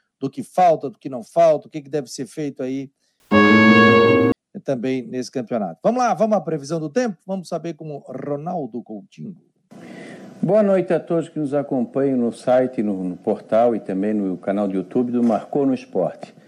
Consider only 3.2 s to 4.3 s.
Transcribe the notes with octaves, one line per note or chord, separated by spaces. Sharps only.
G#2 G#3 C#5
A2 A3
A#2 A#3
A#2 A#3
C3 C4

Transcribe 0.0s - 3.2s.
do que falta, do que não falta, o que, que deve ser feito aí